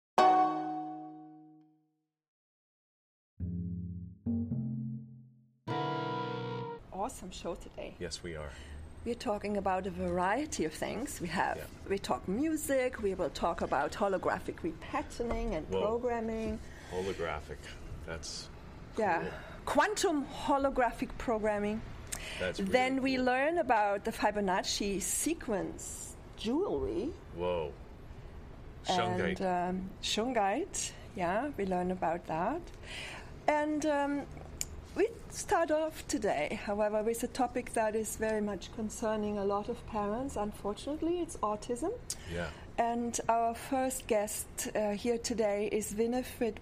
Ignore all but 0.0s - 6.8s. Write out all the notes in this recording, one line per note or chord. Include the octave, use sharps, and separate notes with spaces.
D#3 F#4
F2 G#2
F#2 A#3
C3 A3
B1 D3 E4 A#4 B4 B5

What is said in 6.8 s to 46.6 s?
awesome show today. Yes, we are. We're talking about a variety of things. We have Yeah. we talk music, we will talk about holographic repatterning and Whoa. programming. Holographic. That's Yeah. Cool. Quantum holographic programming. That's. Really then we cool. learn about the Fibonacci sequence jewelry Whoa. Shungite. and um, shungite. Yeah, we learn about that. And um, we start off today, however, with a topic that is very much concerning a lot of parents. Unfortunately, it's autism. yeah. And our first guest uh, here today is Winifred